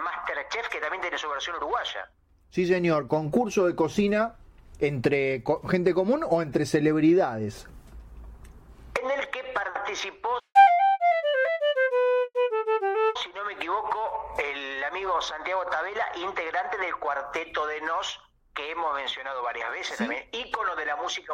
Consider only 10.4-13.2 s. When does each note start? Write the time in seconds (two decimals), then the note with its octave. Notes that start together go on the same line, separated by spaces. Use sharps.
10.55 G5
10.67 F5
10.79 G5
11.00 F5
11.11 E5
11.23 D5
11.34 C5
11.45 E5
11.60 D5
11.75 C5
11.91 B4
12.35 B4
12.50 A4
12.65 A4
12.80 G4
12.94 A4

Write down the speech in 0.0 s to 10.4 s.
Masterchef que también tiene su versión uruguaya. Sí, señor, concurso de cocina entre gente común o entre celebridades en el que participó,